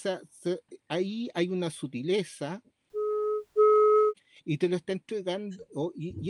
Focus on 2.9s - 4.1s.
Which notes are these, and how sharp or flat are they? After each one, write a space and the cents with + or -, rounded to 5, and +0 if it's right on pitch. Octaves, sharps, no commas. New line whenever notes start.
G#4 +35
G#4 +45